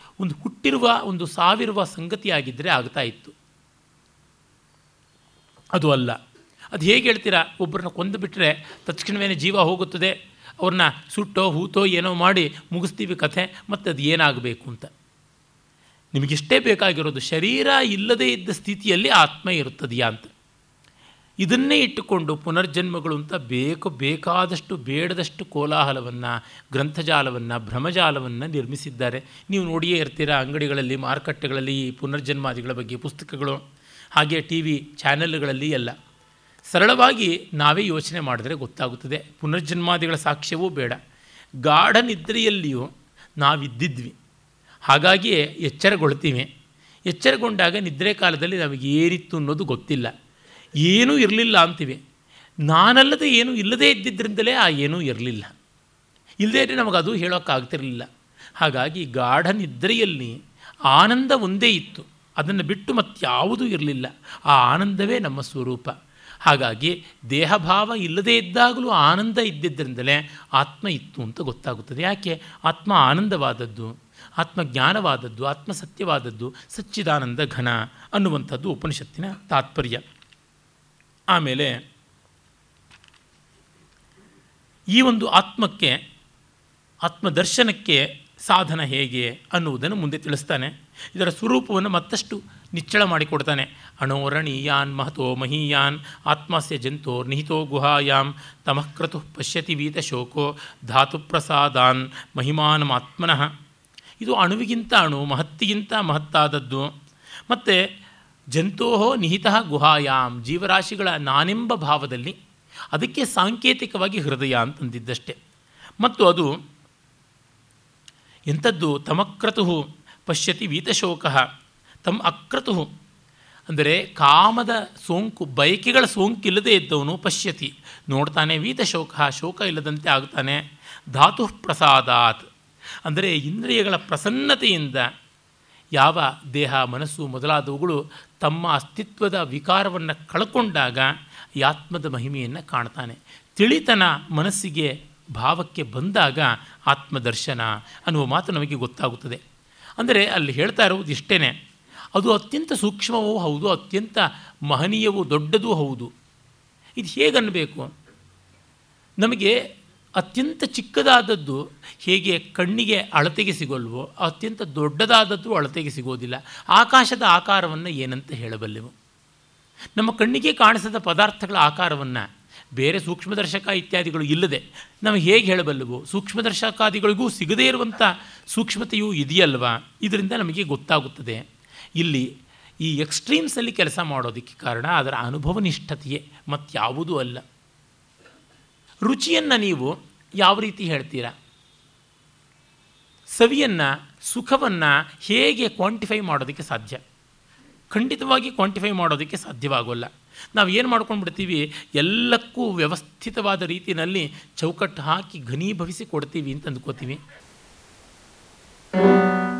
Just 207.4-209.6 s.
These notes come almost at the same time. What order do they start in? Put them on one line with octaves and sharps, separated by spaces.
F#3 G3 B3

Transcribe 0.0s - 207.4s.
ಒಂದು ಹುಟ್ಟಿರುವ, ಒಂದು ಸಾವಿರುವ ಸಂಗತಿಯಾಗಿದ್ದರೆ ಆಗ್ತಾ ಇತ್ತು. ಅದು ಅಲ್ಲ. ಅದು ಹೇಗೆ ಹೇಳ್ತೀರಾ ಒಬ್ಬರನ್ನ ಕೊಂದು ಬಿಟ್ಟರೆ ತಕ್ಷಣವೇ ಜೀವ ಹೋಗುತ್ತದೆ, ಅವ್ರನ್ನ ಸುಟ್ಟೋ, ಹೂತೋ ಏನೋ ಮಾಡಿ ಮುಗಿಸ್ತೀವಿ ಕಥೆ, ಮತ್ತು ಅದು ಏನಾಗಬೇಕು ಅಂತ. ನಿಮಗಿಷ್ಟೇ ಬೇಕಾಗಿರೋದು, ಶರೀರ ಇಲ್ಲದೇ ಇದ್ದ ಸ್ಥಿತಿಯಲ್ಲಿ ಆತ್ಮ ಇರುತ್ತದೆಯಾ ಅಂತ. ಇದನ್ನೇ ಇಟ್ಟುಕೊಂಡು ಪುನರ್ಜನ್ಮಗಳು ಅಂತ ಬೇಕು, ಬೇಕಾದಷ್ಟು ಬೇಡದಷ್ಟು ಕೋಲಾಹಲವನ್ನು, ಗ್ರಂಥಜಾಲವನ್ನು, ಭ್ರಮಜಾಲವನ್ನು ನಿರ್ಮಿಸಿದ್ದಾರೆ. ನೀವು ನೋಡಿಯೇ ಇರ್ತೀರ ಅಂಗಡಿಗಳಲ್ಲಿ, ಮಾರುಕಟ್ಟೆಗಳಲ್ಲಿ ಈ ಪುನರ್ಜನ್ಮಾದಿಗಳ ಬಗ್ಗೆ ಪುಸ್ತಕಗಳು, ಹಾಗೆ ಟಿ ವಿ ಚಾನೆಲ್ಗಳಲ್ಲಿ ಎಲ್ಲ. ಸರಳವಾಗಿ ನಾವೇ ಯೋಚನೆ ಮಾಡಿದ್ರೆ ಗೊತ್ತಾಗುತ್ತದೆ. ಪುನರ್ಜನ್ಮಾದಿಗಳ ಸಾಕ್ಷ್ಯವೂ ಬೇಡ. ಗಾಢ ನಿದ್ರೆಯಲ್ಲಿಯೂ ನಾವಿದ್ದಿದ್ವಿ. ಹಾಗಾಗಿಯೇ ಎಚ್ಚರಗೊಳ್ತೀವಿ. ಎಚ್ಚರಗೊಂಡಾಗ ನಿದ್ರೆ ಕಾಲದಲ್ಲಿ ನಮಗೆ ಏನಿತ್ತು ಅನ್ನೋದು ಗೊತ್ತಿಲ್ಲ. ಏನೂ ಇರಲಿಲ್ಲ ಅಂತೀವಿ. ನಾನಲ್ಲದೆ ಏನೂ ಇಲ್ಲದೇ ಇದ್ದಿದ್ದರಿಂದಲೇ ಆ ಏನೂ ಇರಲಿಲ್ಲ. ಇಲ್ಲದೇ ಇದ್ದರೆ ನಮಗೆ ಅದು ಹೇಳೋಕ್ಕಾಗ್ತಿರಲಿಲ್ಲ. ಹಾಗಾಗಿ ಗಾಢ ನಿದ್ರೆಯಲ್ಲಿ ಆನಂದ ಒಂದೇ ಇತ್ತು. ಅದನ್ನು ಬಿಟ್ಟು ಮತ್ತಾವುದೂ ಇರಲಿಲ್ಲ. ಆ ಆನಂದವೇ ನಮ್ಮ ಸ್ವರೂಪ. ಹಾಗಾಗಿ ದೇಹಭಾವ ಇಲ್ಲದೇ ಇದ್ದಾಗಲೂ ಆನಂದ ಇದ್ದಿದ್ದರಿಂದಲೇ ಆತ್ಮ ಇತ್ತು ಅಂತ ಗೊತ್ತಾಗುತ್ತದೆ. ಯಾಕೆ? ಆತ್ಮ ಆನಂದವಾದದ್ದು. ಆತ್ಮಜ್ಞಾನವಾದದ್ದು, ಆತ್ಮಸತ್ಯವಾದದ್ದು, ಸಚ್ಚಿದಾನಂದ ಘನ ಅನ್ನುವಂಥದ್ದು ಉಪನಿಷತ್ತಿನ ತಾತ್ಪರ್ಯ. ಆಮೇಲೆ ಈ ಒಂದು ಆತ್ಮಕ್ಕೆ, ಆತ್ಮದರ್ಶನಕ್ಕೆ ಸಾಧನ ಹೇಗೆ ಅನ್ನುವುದನ್ನು ಮುಂದೆ ತಿಳಿಸ್ತಾನೆ. ಇದರ ಸ್ವರೂಪವನ್ನು ಮತ್ತಷ್ಟು ನಿಚ್ಚಳ ಮಾಡಿಕೊಡ್ತಾನೆ. ಅಣೋರಣೀಯಾನ್ ಮಹತೋ ಮಹೀಯಾನ್ ಆತ್ಮಸ್ಯ ಜಂತೋ ನಿಹಿತೋ ಗುಹಾಯಾಂ ತಮಃಕ್ರತು ಪಶ್ಯತಿ ವೀತ ಶೋಕೋ ಧಾತು ಪ್ರಸಾದಾನ್ ಮಹಿಮಾನಮಾತ್ಮನಃ. ಇದು ಅಣುವಿಗಿಂತ ಅಣು, ಮಹತ್ತಿಗಿಂತ ಮಹತ್ತಾದದ್ದು. ಮತ್ತು ಜಂತೋಹೋ ನಿಹಿತ ಗುಹಾಯಾಮ್, ಜೀವರಾಶಿಗಳ ನಾನೆಂಬ ಭಾವದಲ್ಲಿ ಅದಕ್ಕೆ ಸಾಂಕೇತಿಕವಾಗಿ ಹೃದಯ ಅಂತಂದಿದ್ದಷ್ಟೆ. ಮತ್ತು ಅದು ಎಂಥದ್ದು? ತಮಕ್ರತು ಪಶ್ಯತಿ ವೀತಶೋಕ. ತಮ್ಮ ಅಕ್ರತು ಅಂದರೆ ಕಾಮದ ಸೋಂಕು, ಬಯಕೆಗಳ ಸೋಂಕಿಲ್ಲದೆ ಇದ್ದವನು ಪಶ್ಯತಿ. ನೋಡ್ತಾನೆ ವೀತಶೋಕ, ಶೋಕ ಇಲ್ಲದಂತೆ ಆಗ್ತಾನೆ. ಧಾತು ಪ್ರಸಾದಾತ್. ಅಂದರೆ ಇಂದ್ರಿಯಗಳ ಪ್ರಸನ್ನತೆಯಿಂದ ಯಾವ ದೇಹ, ಮನಸ್ಸು ಮೊದಲಾದವುಗಳು ತಮ್ಮ ಅಸ್ತಿತ್ವದ ವಿಕಾರವನ್ನು ಕಳ್ಕೊಂಡಾಗ ಈ ಆತ್ಮದ ಮಹಿಮೆಯನ್ನು ಕಾಣ್ತಾನೆ. ತಿಳಿತನ ಮನಸ್ಸಿಗೆ ಭಾವಕ್ಕೆ ಬಂದಾಗ ಆತ್ಮದರ್ಶನ ಅನ್ನುವ ಮಾತು ನಮಗೆ ಗೊತ್ತಾಗುತ್ತದೆ. ಅಂದರೆ ಅಲ್ಲಿ ಹೇಳ್ತಾ ಇರುವುದು ಇಷ್ಟೇ ಅದು ಅತ್ಯಂತ ಸೂಕ್ಷ್ಮವೂ ಹೌದು, ಅತ್ಯಂತ ಮಹನೀಯವೂ ದೊಡ್ಡದೂ ಹೌದು. ಇದು ಹೇಗನ್ನಬೇಕು ನಮಗೆ ಅತ್ಯಂತ ಚಿಕ್ಕದಾದದ್ದು ಹೇಗೆ ಕಣ್ಣಿಗೆ ಅಳತೆಗೆ ಸಿಗೋಲ್ವೋ, ಅತ್ಯಂತ ದೊಡ್ಡದಾದದ್ದು ಅಳತೆಗೆ ಸಿಗೋದಿಲ್ಲ. ಆಕಾಶದ ಆಕಾರವನ್ನು ಏನಂತ ಹೇಳಬಲ್ಲೆವು? ನಮ್ಮ ಕಣ್ಣಿಗೆ ಕಾಣಿಸದ ಪದಾರ್ಥಗಳ ಆಕಾರವನ್ನು ಬೇರೆ ಸೂಕ್ಷ್ಮದರ್ಶಕ ಇತ್ಯಾದಿಗಳು ಇಲ್ಲದೆ ನಾವು ಹೇಗೆ ಹೇಳಬಲ್ಲವು? ಸೂಕ್ಷ್ಮದರ್ಶಕಾದಿಗಳಿಗೂ ಸಿಗದೇ ಇರುವಂಥ ಸೂಕ್ಷ್ಮತೆಯೂ ಇದೆಯಲ್ವಾ? ಇದರಿಂದ ನಮಗೆ ಗೊತ್ತಾಗುತ್ತದೆ. ಇಲ್ಲಿ ಈ ಎಕ್ಸ್ಟ್ರೀಮ್ಸಲ್ಲಿ ಕೆಲಸ ಮಾಡೋದಕ್ಕೆ ಕಾರಣ ಅದರ ಅನುಭವನಿಷ್ಠತೆಯೇ ಮತ್ತಾವುದೂ ಅಲ್ಲ. ರುಚಿಯನ್ನು ನೀವು ಯಾವ ರೀತಿ ಹೇಳ್ತೀರಾ? ಸವಿಯನ್ನು, ಸುಖವನ್ನು ಹೇಗೆ ಕ್ವಾಂಟಿಫೈ ಮಾಡೋದಕ್ಕೆ ಸಾಧ್ಯ? ಖಂಡಿತವಾಗಿ ಕ್ವಾಂಟಿಫೈ ಮಾಡೋದಕ್ಕೆ ಸಾಧ್ಯವಾಗೋಲ್ಲ. ನಾವು ಏನು ಮಾಡ್ಕೊಂಡು ಬಿಡ್ತೀವಿ ಎಲ್ಲಕ್ಕೂ ವ್ಯವಸ್ಥಿತವಾದ ರೀತಿಯಲ್ಲಿ ಚೌಕಟ್ಟು ಹಾಕಿ ಘನೀಭವಿಸಿ ಕೊಡ್ತೀವಿ ಅಂತ ಅಂದ್ಕೋತೀವಿ.